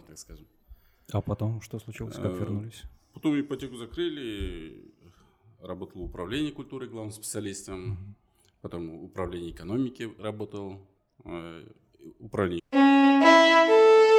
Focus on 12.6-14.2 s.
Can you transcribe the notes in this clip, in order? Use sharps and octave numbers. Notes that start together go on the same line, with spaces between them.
C#4
E4
A4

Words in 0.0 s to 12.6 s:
так скажем. А потом что случилось, как а, вернулись? Потом ипотеку закрыли, работал в управлении культуры главным специалистом, потом в управлении экономики работал, э, управления